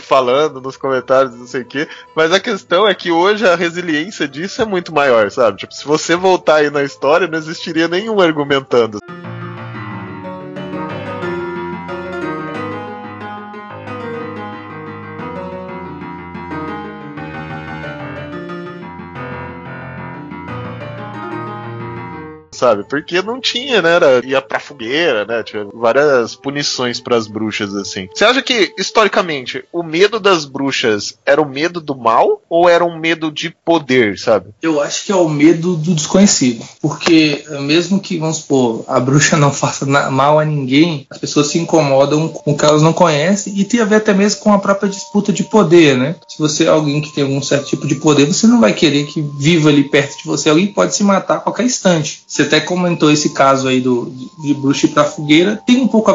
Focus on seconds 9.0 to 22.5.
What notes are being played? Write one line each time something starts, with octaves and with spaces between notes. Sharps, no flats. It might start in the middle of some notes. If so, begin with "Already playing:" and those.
Already playing: F4
F3
A#1
F3
A#1
G#2
F#2
D3
F#3
D3
F#2 D3 D4
D#3 F#3 D#4
G#1 D3 D4
F#3 B3
F2 F3 F4
F2
F2
F2
F3 F#3 F4
F#3
F4
D#3 F#3 D#4
D#3 D#4
D4
G#2 B3
G#3
G#3
G#2
G#3
G#3
G#3
G#1
G#2 B3
D#3 A#3
B3
G#2
G#3
G#2
D#3
G#2
D#3
F2 B3
F#3
F#3
F2
D3
F2
F2
F2
D3 D#3 D#4
G#3
G#3
D3
D#2
D#2
D#2
D#2
D3 D4
F1
D3 D4
F3
F3
F3
F2
F2
F1 B3
F2
F2
F1
F1
F2
D3
F2
A#1 B3
A#1
A#1 D3 D4
G#3
G#3 D#4
F4
A#2 D#3 D#4
G#3
A#2
F2
F2
D#3